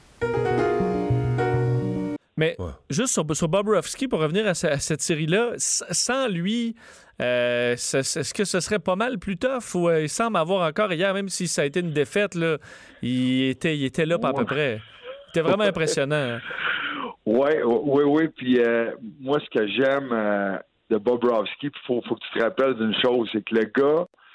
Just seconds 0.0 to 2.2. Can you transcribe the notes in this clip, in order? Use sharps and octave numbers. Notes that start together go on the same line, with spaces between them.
B2 A#4
B2 G#4
F#4
B2
F4 G#4
B2
F#3
D4
B2
B2
D4 F#4 A#4
B2
D4
F#3
D4